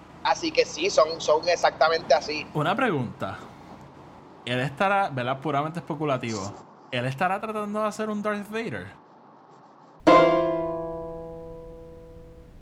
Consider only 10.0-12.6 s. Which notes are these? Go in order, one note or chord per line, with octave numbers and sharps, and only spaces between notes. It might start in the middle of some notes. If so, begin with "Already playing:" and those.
E3 F4 C5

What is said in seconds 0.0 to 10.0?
así que sí, son, son exactamente así. Una pregunta. Él estará, ¿verdad? Puramente especulativo. ¿Él estará tratando de hacer un Darth Vader?